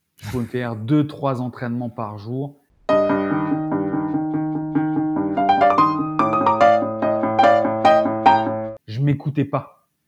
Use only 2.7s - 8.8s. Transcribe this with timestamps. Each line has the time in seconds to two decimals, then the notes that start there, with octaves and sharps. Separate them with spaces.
2.89 G2 D#5
3.09 G2
3.31 D#3
3.51 D#3
3.72 G2
3.93 D#3
4.14 D#3
4.34 D#3
4.55 D#3
4.75 D#3
4.96 D#3
5.16 G2
5.37 G2 F5
5.49 G5
5.57 G2 D5 F5
5.70 D6
5.78 D#3 C6 D#6
5.99 D#3
6.19 A2 D6
6.33 D#6
6.41 A2
6.46 A#5 D6
6.61 A2 D5 F5
6.82 A2
7.02 A2 D#5
7.23 A2
7.39 G5
7.43 A2 D5 F5
7.65 A2
7.84 A2 D#5 G5
8.05 A2
8.26 A2 G5 A#5
8.46 A2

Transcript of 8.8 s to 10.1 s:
Je m'écoutais pas.